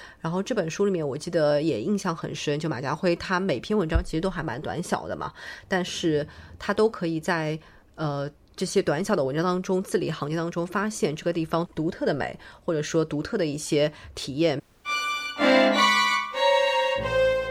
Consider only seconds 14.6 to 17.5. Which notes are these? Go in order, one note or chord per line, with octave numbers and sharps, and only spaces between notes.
D6 F#6
G#3 C4 D4 E4 D5 F5
B5 C#6 D6 F#6 B6
C5 C#5 A#5
A1 C5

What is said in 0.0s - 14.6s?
然后这本书里面，我记得也印象很深，就马家辉他每篇文章其实都还蛮短小的嘛，但是他都可以在呃。这些短小的文章当中，字里行间当中发现这个地方独特的美，或者说独特的一些体验。